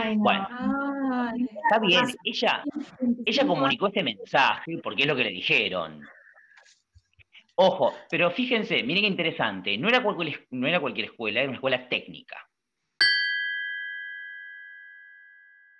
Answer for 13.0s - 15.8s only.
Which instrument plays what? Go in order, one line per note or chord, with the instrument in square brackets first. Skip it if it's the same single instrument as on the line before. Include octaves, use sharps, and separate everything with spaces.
[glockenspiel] G6 G#6 B6 G7